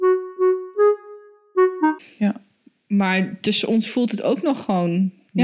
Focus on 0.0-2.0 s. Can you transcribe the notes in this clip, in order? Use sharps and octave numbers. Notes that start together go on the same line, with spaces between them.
F#4
F#4
G#4
F#4
D#4